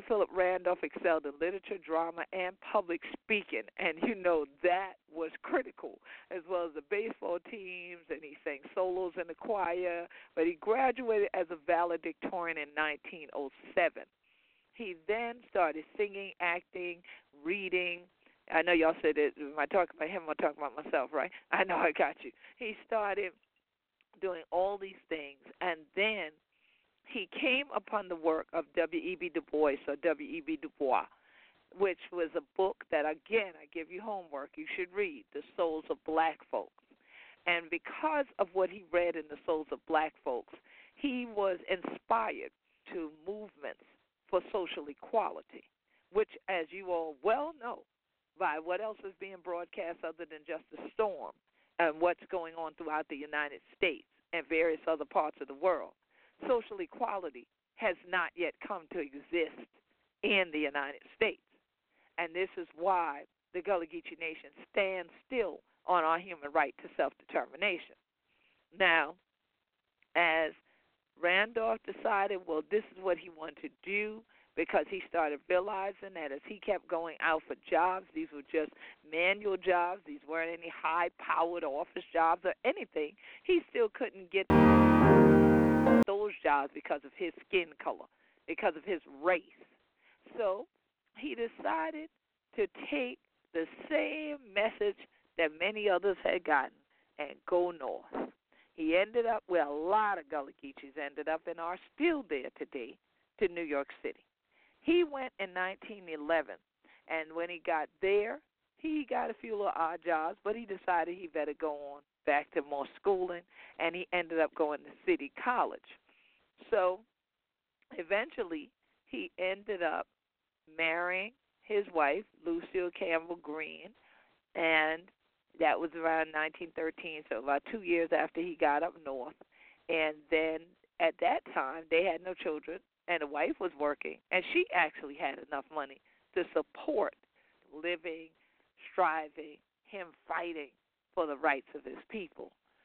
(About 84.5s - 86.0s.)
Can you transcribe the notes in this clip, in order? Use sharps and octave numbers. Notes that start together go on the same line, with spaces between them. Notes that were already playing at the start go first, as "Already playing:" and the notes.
Already playing: F2 D#3 G3 A#3
F2 D#3 G3 A#3
A#3 C5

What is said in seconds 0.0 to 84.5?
Philip Randolph excelled in literature, drama, and public speaking, and you know that was critical, as well as the baseball teams, and he sang solos in the choir. But he graduated as a valedictorian in 1907. He then started singing, acting, reading. I know y'all said it. Am I talking about him? Am I talking about myself? Right? I know I got you. He started doing all these things, and then he came upon the work of W.E.B. Du Bois or W.E.B. Du Bois, which was a book that, again, I give you homework, you should read The Souls of Black Folks. And because of what he read in The Souls of Black Folks, he was inspired to movements for social equality, which, as you all well know, by what else is being broadcast other than just the storm and what's going on throughout the United States and various other parts of the world social equality has not yet come to exist in the United States. And this is why the Gullah Geechee Nation stands still on our human right to self determination. Now, as Randolph decided, well, this is what he wanted to do because he started realizing that as he kept going out for jobs, these were just manual jobs, these weren't any high powered office jobs or anything, he still couldn't get